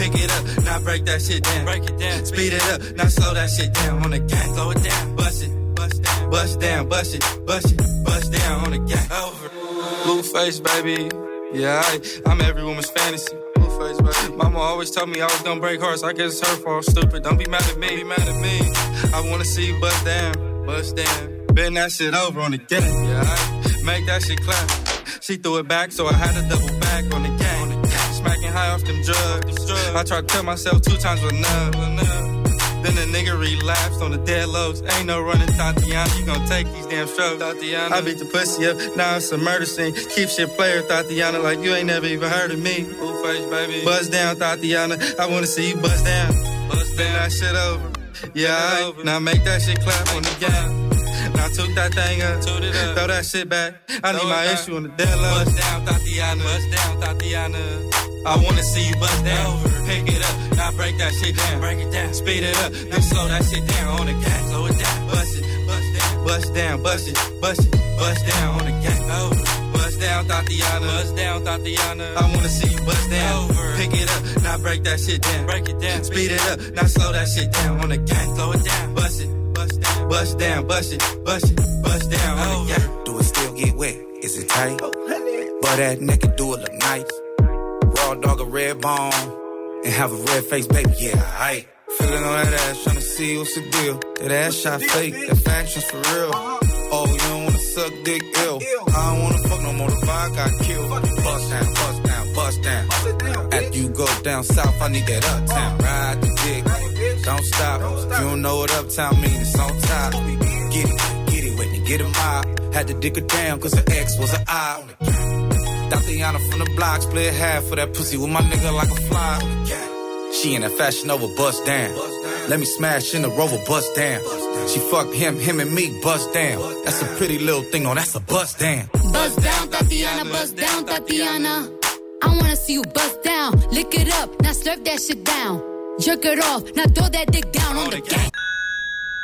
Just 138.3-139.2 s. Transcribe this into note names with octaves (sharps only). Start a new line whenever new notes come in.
F#6 G#6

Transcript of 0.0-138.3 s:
Pick it up, now break that shit down. Break it down. Speed it up, now slow that shit down on the gang. Slow it down. Bust it, bust down. Bust down, bust it, bust it, bust down on the gang. Over. Blueface, baby. Yeah, I, I'm every woman's fantasy. Mama always told me I was gonna break hearts. I guess it's her fault. Stupid. Don't be mad at me. Be mad at me. I wanna see you bust down, bust down. Bend that shit over on the gang. Yeah, I make that shit clap. She threw it back, so I had to double back on the gang. Smacking high off them drugs. I tried to tell myself two times was enough. Then the nigga relapsed on the dead lows. Ain't no running, Thotiana. You gon' take these damn strokes, Thotiana. I beat the pussy up, now it's a murder scene. Keep shit player, Thotiana, like you ain't never even heard of me. Blueface, baby. Buzz down, Thotiana. I wanna see you buzz down. Buzz down. that shit over. Yeah, I, now make that shit clap on the gang. Now toot that thing up, throw that shit back. I need my issue on the dead low. Bust down, Thotiana. Bust down, Thotiana. I wanna see you bust down. Over. Pick it up, now break that shit down. Break it down, speed it up, then slow that shit down on the gang. Slow it down, bust it, bust down, bust down, bust it, bust it, bust down on the gang. Over. Bust down, Thotiana. Bust down, Thotiana. I wanna see you bust down. Over. Pick it up, now break that shit down. Break it down, speed it up, now slow that shit down on the gang. Slow it down, bust it, bust down, bust it, bust it, bust down Oh, yeah. Do it still get wet? Is it tight? Oh, but that naked do it look nice. Raw dog a red bone and have a red face, baby. Yeah, I feeling on that ass, trying to see what's the deal. That ass shot fake, that faction's for real. Uh-huh. Oh, you don't wanna suck dick ill. I don't wanna fuck no more. The vibe got killed. Bust down, bust down, bust down. After you go down south, I need that uptown. Ride the dick, don't stop. You don't know what uptown means, it's on top. Get it, get it with me, get a mob. Had to dig her down, cause her ex was an eye. Tatiana from the block, split half for that pussy with my nigga like a fly. She in that fashion over bust down. Let me smash in the rover, bust down. She fucked him, him and me, bust down. That's a pretty little thing, no, that's a bust down. Bust down, Thotiana, bust down, Thotiana. I wanna see you bust down. Lick it up, now slurp that shit down. Jerk it off, now throw that dick down on the gang.